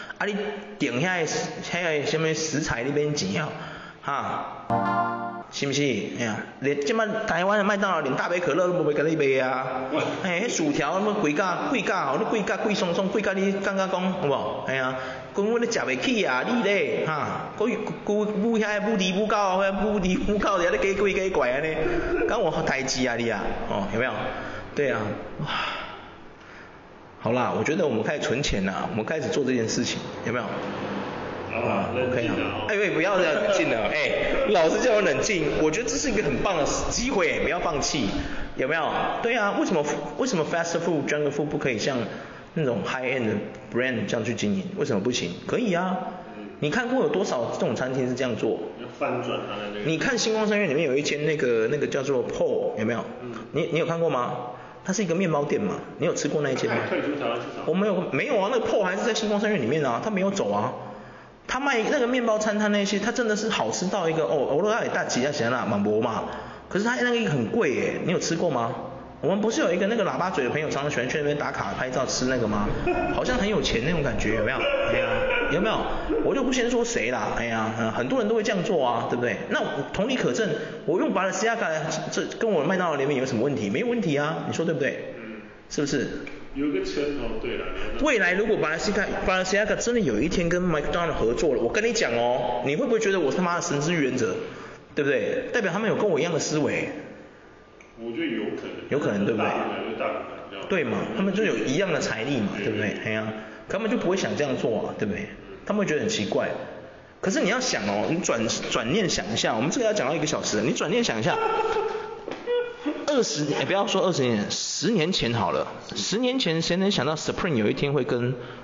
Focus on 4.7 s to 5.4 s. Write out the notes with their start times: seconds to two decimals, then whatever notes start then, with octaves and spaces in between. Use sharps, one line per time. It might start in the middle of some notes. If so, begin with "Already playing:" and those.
Already playing: A#2 G3 A#3 D4 F4
4.85 F4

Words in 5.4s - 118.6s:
是不是？哎呀，连即摆台湾的麦当劳连大杯可乐都不会给你卖啊！哎，薯条那么贵价贵价哦，你贵价贵松松贵价你刚刚讲好无？哎呀，讲我你吃袂起啊，你咧哈，佫佫母遐母低母高，遐母低母高的，你给贵给贵安尼，讲我代志啊你啊，哦有没有？对啊，哇，好啦，我觉得我们开始存钱啦，我们开始做这件事情，有没有？啊，OK 啊，哎喂，不要这样冷静了， 哎，老师叫我冷静，我觉得这是一个很棒的机会，不要放弃，有没有？对啊，为什么 为什么 fast food、junk food 不可以像 那种 high end brand 这样去经营？为什么不行？可以啊，你看过有多少这种餐厅是这样做？要翻转它的那个。你看星光三越里面有一间那个那个叫做 Paul 有没有？嗯。你你有看过吗？它是一个面包店嘛，你有吃过那一间吗？退出台湾市场。我没有，没有啊，那个 Paul 还是在星光三院里面啊，他没有走啊。他卖那个面包餐摊那些，他真的是好吃到一个哦，我都要给大几家钱啦，满博嘛。可是他那个很贵耶，你有吃过吗？我们不是有一个那个喇叭嘴的朋友，常常喜欢去那边打卡拍照吃那个吗？好像很有钱那种感觉，有没有？哎呀，有没有？我就不先说谁啦，哎呀，很多人都会这样做啊，对不对？那同理可证，我用 Balenciaga 这跟我麦当劳联名有什么问题？没有问题啊，你说对不对？嗯，是不是？有个称哦，对了。未来如果 Balenciaga 真的有一天跟麦当劳合作了，我跟你讲哦，你会不会觉得我他妈的神之原则，对不对？代表他们有跟我一样的思维。我觉得有可能。有可能对不对？对嘛，他们就有一样的财力嘛，对不对？哎呀，他们就不会想这样做啊，对不对？他们会觉得很奇怪。可是你要想哦，你转转念想一下，我们这个要讲到一个小时，你转念想一下。二十年，不要说二十年，十年前好了。十年前谁能想到 Supreme 有一天会跟